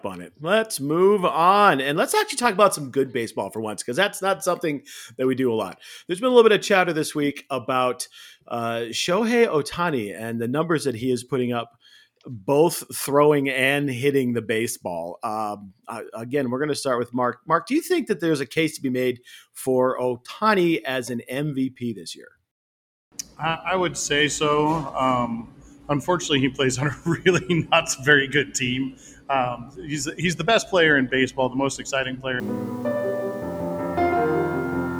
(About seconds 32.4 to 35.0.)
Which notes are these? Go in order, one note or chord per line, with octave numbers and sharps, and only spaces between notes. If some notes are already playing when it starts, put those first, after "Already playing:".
Already playing: G#2 B2
B3
B3
B3 D5
G3
G3
F2
F2
F2
F2 F4
D#3 F4
G3
C3
F2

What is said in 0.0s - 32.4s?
on it. Let's move on. And let's actually talk about some good baseball for once, because that's not something that we do a lot. There's been a little bit of chatter this week about uh, Shohei Ohtani and the numbers that he is putting up both throwing and hitting the baseball. Um, again, we're going to start with Mark. Mark, do you think that there's a case to be made for Ohtani as an MVP this year? I, I would say so. Um, unfortunately, he plays on a really not very good team. Um, he's he's the best player in baseball, the most exciting player